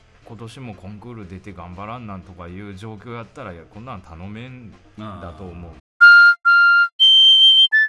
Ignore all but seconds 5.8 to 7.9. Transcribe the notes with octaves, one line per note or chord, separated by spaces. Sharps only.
F6
F6
G7
A6